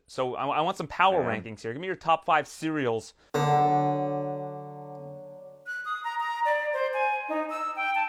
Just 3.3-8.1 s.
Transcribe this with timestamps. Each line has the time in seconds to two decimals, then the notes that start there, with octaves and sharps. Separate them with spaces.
3.34 D3 F#3 D4
5.67 F#6
5.85 D#6
6.04 A#5
6.20 A#5
6.45 D5
6.73 C5
6.94 G#5
7.29 D#4
7.50 E6
7.76 G5
7.95 A5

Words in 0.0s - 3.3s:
So I, I want some power rankings here. Give me your top five cereals